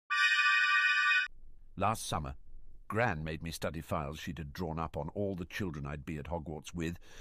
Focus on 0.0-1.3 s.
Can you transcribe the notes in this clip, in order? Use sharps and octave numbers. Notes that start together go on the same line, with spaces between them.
D6 F#6 G6 A6 A#6 D#7